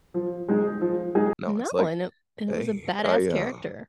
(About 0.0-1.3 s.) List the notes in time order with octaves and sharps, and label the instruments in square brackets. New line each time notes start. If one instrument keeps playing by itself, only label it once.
[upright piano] F3
G#3 D#4 G#4
F3
G#3 D#4 G#4